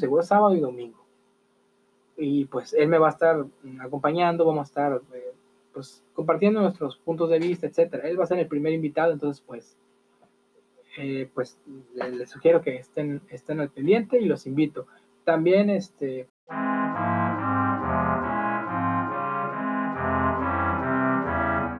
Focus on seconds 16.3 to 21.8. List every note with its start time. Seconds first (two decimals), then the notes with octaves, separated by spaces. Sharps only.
16.49 E3 G#3 C4
16.93 G#2 F3 A#3 E4
17.35 G#2 G3 C4
17.79 E2 C3 F3 G#3
18.22 A#2 G#3 C#4 E4
18.65 G#2 F3 C4 F4
19.08 C#3 G3 C#4 F4
19.51 E3 G#3 C4
19.93 F2 C3 E3 G#3 C4
20.37 F2 E3 G3 C#4 E4
20.80 C3 E3 G3 C4
21.24 E2 C#3 G3 C#4 E4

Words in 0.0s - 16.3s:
seguro, sábado y domingo. Y pues él me va a estar acompañando, vamos a estar eh, pues compartiendo nuestros puntos de vista, etcétera. Él va a ser el primer invitado, entonces pues eh, pues les, sugiero que estén, estén al pendiente y los invito. También, este,